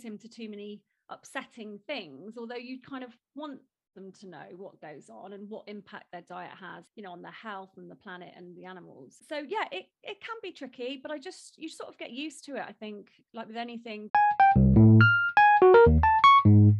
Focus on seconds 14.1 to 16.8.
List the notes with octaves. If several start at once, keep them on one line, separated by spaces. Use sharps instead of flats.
G#5
G5
C2
A2
F6
G#5
F#4
A#4
D#2
A5
C#6
G#2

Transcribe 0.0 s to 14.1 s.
him to too many upsetting things, although you kind of want them to know what goes on and what impact their diet has you know on their health and the planet and the animals so yeah it, it can be tricky but i just you sort of get used to it i think like with anything